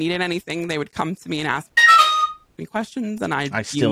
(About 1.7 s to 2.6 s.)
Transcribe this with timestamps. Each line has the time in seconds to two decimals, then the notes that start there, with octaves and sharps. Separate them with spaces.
1.77 A#6
1.88 E6
1.98 D#6